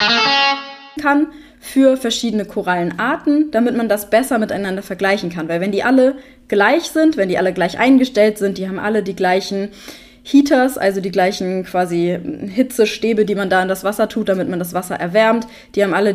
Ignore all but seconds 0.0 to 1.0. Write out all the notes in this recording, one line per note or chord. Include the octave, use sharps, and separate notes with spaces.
G#3
A#3
A4
C#4